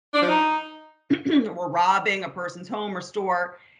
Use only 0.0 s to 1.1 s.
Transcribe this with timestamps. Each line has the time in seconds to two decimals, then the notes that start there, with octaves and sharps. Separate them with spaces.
0.13 D4
0.21 F3
0.28 D#4